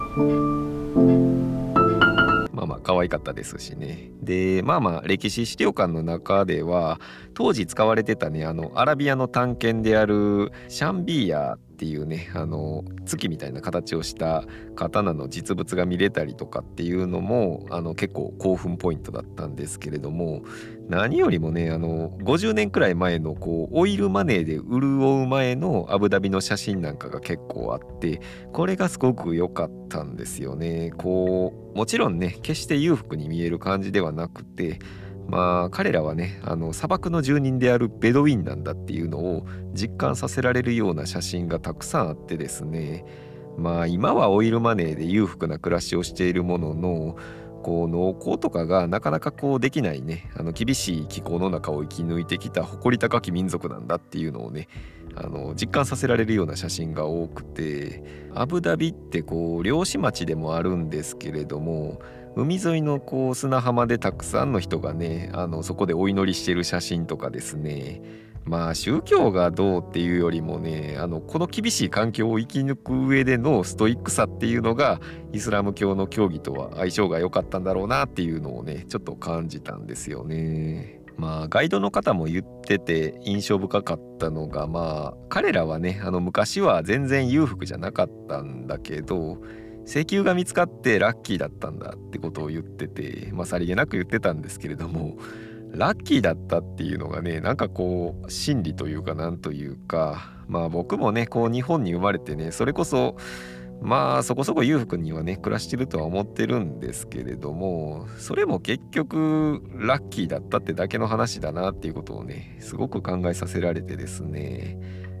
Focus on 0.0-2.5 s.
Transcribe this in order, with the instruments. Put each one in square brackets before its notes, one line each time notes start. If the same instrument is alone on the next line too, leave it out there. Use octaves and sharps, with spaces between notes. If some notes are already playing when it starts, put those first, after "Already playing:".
Already playing: [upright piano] D6
D3 A3 D4
C3 F3 A3 C4
A2 F3 A3 E6
F6
F6
E6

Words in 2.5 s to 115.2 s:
まあまあ可愛かったですしね。でまあまあ歴史資料館の中ではは当時使われてたねあのアラビアの探検であるシャンビーヤっていうねあの月みたいな形をした刀の実物が見れたりとかっていうのもあの結構興奮ポイントだったんですけれども 何よりもねあの50年くらい前のこうオイルマネーで潤う前のアブダビの写真なんかが結構あって これがすごく良かったんですよね。こうもちろんね決して裕福に見える感じではなくてまあ彼らはねあの砂漠の住人であるベドウィンなんだっていうのを実感させられるような写真がたくさんあってですね。まあ今はオイルマネーで裕福な暮らしをしているもののこう農耕とかがなかなかこうできないねあの厳しい気候の中を生き抜いてきた誇り高き民族なんだっていうのをねあの実感させられるような写真が多くてアブダビってこう漁師町でもあるんですけれども海沿いのこう砂浜でたくさんの人がねあのそこでお祈りしてる写真とかですねまあ宗教がどうっていうよりもねあのこの厳しい環境を生き抜く上でのストイックさっていうのがイスラム教の教義とは相性が良かったんだろうなっていうのをねちょっと感じたんですよね。まあガイドの方も言ってて印象深かったのがまあ彼らはねあの昔は全然裕福じゃなかったんだけど石油が見つかってラッキーだったんだってことを言ってて、まあ、さりげなく言ってたんですけれどもラッキーだったっていうのがねなんかこう真理というかなんというかまあ僕もねこう日本に生まれてねそれこそまあそこそこ裕福にはね暮らしてるとは思ってるんですけれどもそれも結局ラッキーだったってだけの話だなっていうことをねすごく考えさせられてですね。